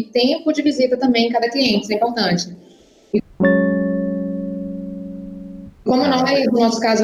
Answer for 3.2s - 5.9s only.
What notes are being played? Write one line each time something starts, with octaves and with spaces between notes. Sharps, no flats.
F#3 G#3 C#4 C#5 A6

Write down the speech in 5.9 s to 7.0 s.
como nós, no nosso caso